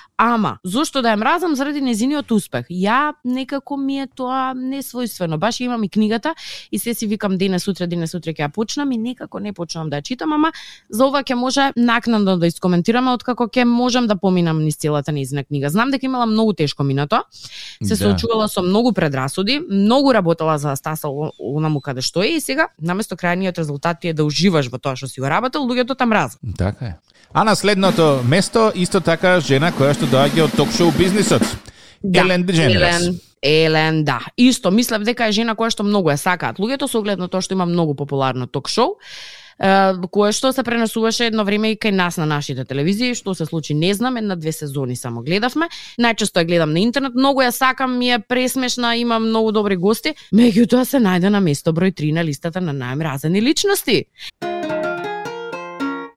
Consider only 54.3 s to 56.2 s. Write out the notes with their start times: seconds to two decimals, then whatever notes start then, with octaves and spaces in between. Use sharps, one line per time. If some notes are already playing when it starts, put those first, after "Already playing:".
54.42 G#3 F4
54.63 D#4
54.69 F3
54.83 F4
54.97 F3
55.04 G#4
55.25 F3 A#4
55.52 F3 C5
55.80 C#4 A#4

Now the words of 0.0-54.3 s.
Ама, зошто да ја мразам заради незиниот успех? Ја некако ми е тоа несвојствено. Баш имам и книгата и се си викам денес утре, денес утре ќе ја почнам и некако не почнам да ја читам, ама за ова ќе може накнадно да искоментираме откако ќе можам да поминам низ целата незина книга. Знам дека имала многу тешко минато, се Да. соочувала со многу предрасуди, многу работела за да стаса онаму каде што е и сега наместо крајниот резултат ти е да уживаш во тоа што си го работел, луѓето те мразат. Така е. А на следното место исто така жена која што доаѓа од ток-шоу бизнисот. Елен Дедженерес. Елен, Елен, да. Исто, мислев дека е жена која што многу ја сакаат луѓето со оглед на тоа што има многу популарно ток-шоу кое што се пренесуваше едно време и кај нас на нашите телевизии, што се случи не знам, една две сезони само гледавме. Најчесто ја гледам на интернет, многу ја сакам, ми е пресмешна, има многу добри гости, меѓутоа се најде на место број 3 на листата на најмразени личности.